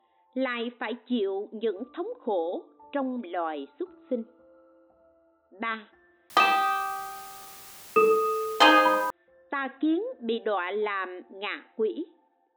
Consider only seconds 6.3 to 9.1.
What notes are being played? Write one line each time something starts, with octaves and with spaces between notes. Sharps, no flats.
G4 D#6 E7
A4 D#6 E7
D#4 G#4 C5
B5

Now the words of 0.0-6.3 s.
lại phải chịu những thống khổ trong loài súc sinh. Ba,